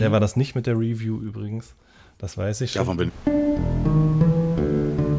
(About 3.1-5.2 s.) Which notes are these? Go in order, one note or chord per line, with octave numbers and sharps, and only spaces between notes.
D4
E1
D#3
E3
D2
D3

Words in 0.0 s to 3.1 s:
Der war das nicht mit der Review übrigens. Das weiß ich schon. Davon bin